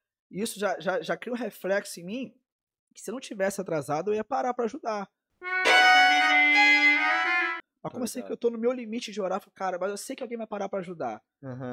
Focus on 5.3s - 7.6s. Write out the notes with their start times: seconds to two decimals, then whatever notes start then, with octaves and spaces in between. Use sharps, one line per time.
5.43 F#4
5.65 E4 F#5
5.80 D#4
5.95 C#4
6.09 D4
6.20 D#4
6.29 D4
6.53 G#5
6.96 D#4 F#5
7.11 E4
7.26 F4
7.40 E4